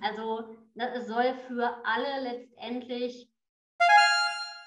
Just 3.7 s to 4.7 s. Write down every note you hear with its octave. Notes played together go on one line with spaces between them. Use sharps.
F5
G#5
F6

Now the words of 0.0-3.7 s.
Also es soll für alle letztendlich